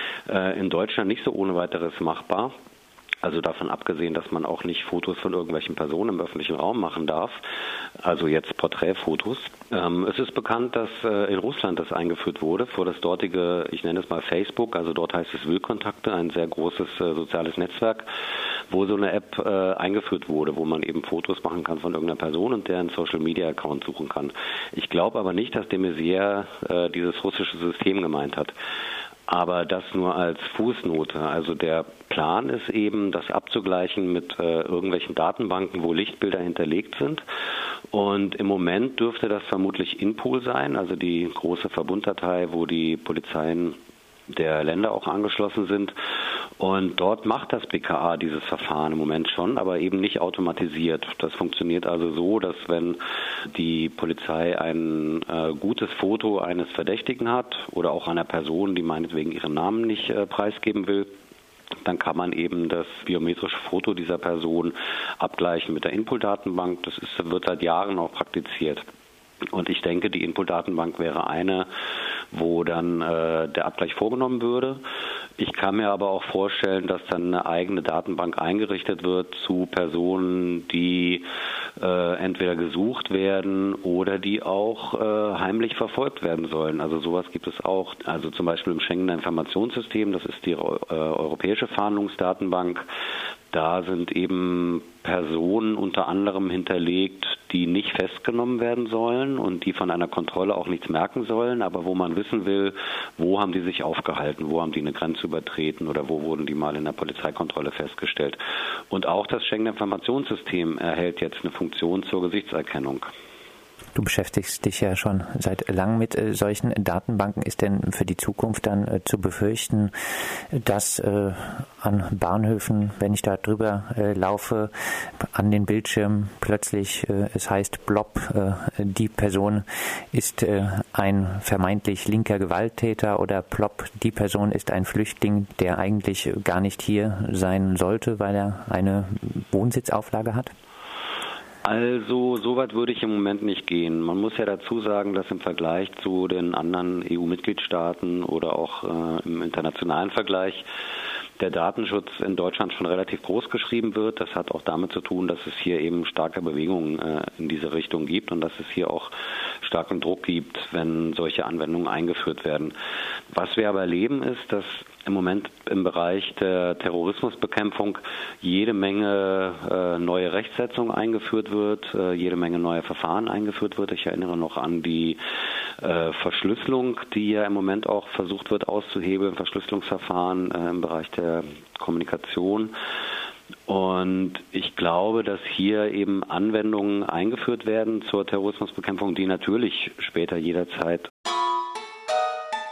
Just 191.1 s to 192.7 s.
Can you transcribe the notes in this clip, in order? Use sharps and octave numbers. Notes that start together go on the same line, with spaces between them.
F4 B5 C#6 D#6
A4
A#4 D#5 F#5 D#6
A5